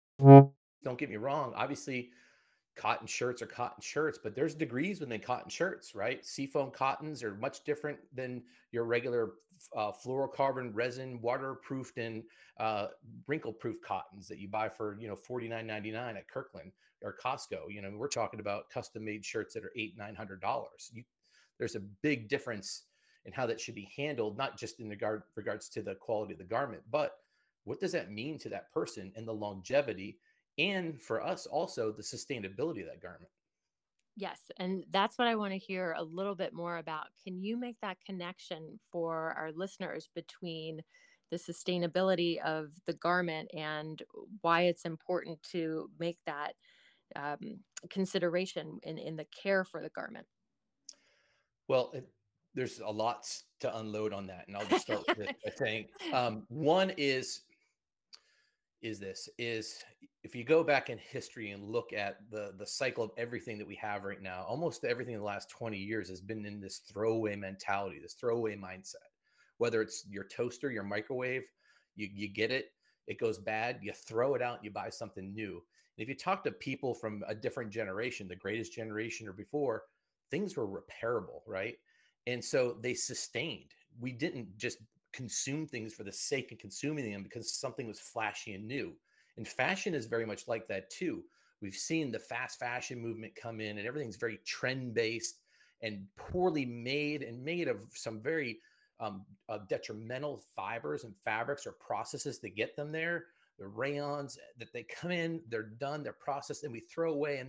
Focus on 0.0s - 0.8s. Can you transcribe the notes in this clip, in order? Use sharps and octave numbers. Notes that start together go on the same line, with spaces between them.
C#3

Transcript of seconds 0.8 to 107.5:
Don't get me wrong. Obviously, cotton shirts are cotton shirts, but there's degrees within cotton shirts, right? Seafoam cottons are much different than your regular uh, fluorocarbon resin, waterproofed and uh, wrinkle-proof cottons that you buy for you know forty nine ninety nine at Kirkland or Costco. You know, we're talking about custom-made shirts that are eight nine hundred dollars. There's a big difference in how that should be handled, not just in regard regards to the quality of the garment, but what does that mean to that person and the longevity and for us also the sustainability of that garment. Yes and that's what i want to hear a little bit more about. Can you make that connection for our listeners between the sustainability of the garment and why it's important to make that um, consideration in, in the care for the garment? Well it, there's a lot to unload on that and i'll just start with saying um, one is is this is if you go back in history and look at the the cycle of everything that we have right now almost everything in the last 20 years has been in this throwaway mentality this throwaway mindset. Whether it's your toaster your microwave you, you get it it goes bad you throw it out you buy something new. And if you talk to people from a different generation the greatest generation or before things were repairable right? And so they sustained. We didn't just consume things for the sake of consuming them because something was flashy and new. And fashion is very much like that too. We've seen the fast fashion movement come in and everything's very trend based and poorly made and made of some very um, uh, detrimental fibers and fabrics or processes to get them there. The rayons that they come in, they're done, they're processed, and we throw away, and